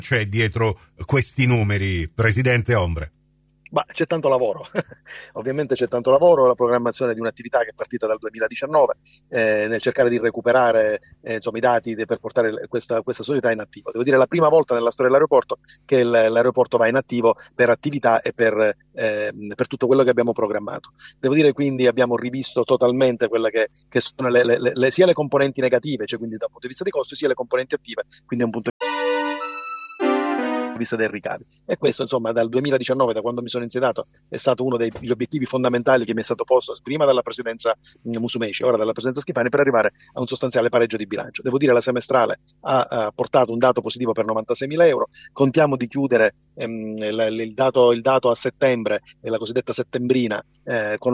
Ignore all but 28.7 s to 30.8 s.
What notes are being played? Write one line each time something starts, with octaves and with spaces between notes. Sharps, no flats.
D4 B4 A#5
E6
C4 D4 F4 G4
B3 D#4